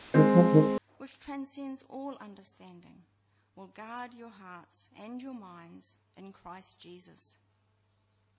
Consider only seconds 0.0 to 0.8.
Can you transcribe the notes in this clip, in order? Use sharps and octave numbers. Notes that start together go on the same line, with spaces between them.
D#3 G#3 C4
F3
D#3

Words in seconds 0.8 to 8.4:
which transcends all understanding, will guard your hearts and your minds in Christ Jesus.